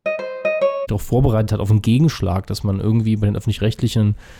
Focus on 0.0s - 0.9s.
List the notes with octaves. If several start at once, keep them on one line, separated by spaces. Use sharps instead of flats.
D#5
C5
D#5
C#5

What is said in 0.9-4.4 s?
darauf vorbereitet hat auf einen Gegenschlag, dass man irgendwie bei den öffentlich-rechtlichen